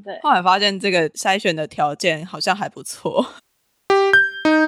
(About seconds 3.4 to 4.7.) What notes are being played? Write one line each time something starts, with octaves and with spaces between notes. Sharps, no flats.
G4
G6
D#4